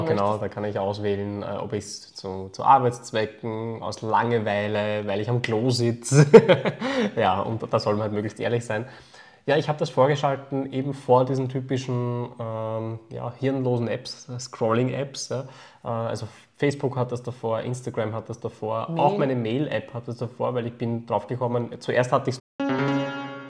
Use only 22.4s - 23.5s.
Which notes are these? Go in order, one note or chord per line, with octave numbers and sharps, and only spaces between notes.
C#4
C3
C#3
C#4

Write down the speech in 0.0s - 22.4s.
möchtest. genau. Da kann ich auswählen, äh, ob ich es zu, zu, Arbeitszwecken, aus Langeweile, weil ich am Klo sitze. ja, und da soll man halt möglichst ehrlich sein. Ja, ich habe das vorgeschalten eben vor diesen typischen ähm, ja, hirnlosen Apps, Scrolling-Apps. Ja. Äh, also Facebook hat das davor, Instagram hat das davor, Mail. auch meine Mail-App hat das davor, weil ich bin drauf gekommen, zuerst hatte ich es